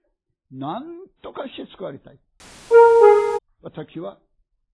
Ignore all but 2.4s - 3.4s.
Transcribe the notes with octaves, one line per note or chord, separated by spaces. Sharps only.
A#4
G#4